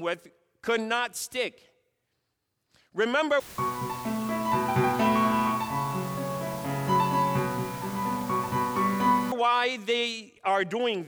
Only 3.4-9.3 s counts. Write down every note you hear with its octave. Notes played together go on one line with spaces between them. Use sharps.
B2 C#6
B5
B2
A5
A3
E4
B5
B2 A5
G5
B2
G5
A3 B5
C#6
E4
B5
E4 C#6
A5
C#3 B5
F#3
C#4
E4
C#3
F#3 B5
A5
C#4 B5
B2
B2
G3 A5
B5
B3 A5
B2 C#6
A5
B2 B5
G3 C#6
B3 B5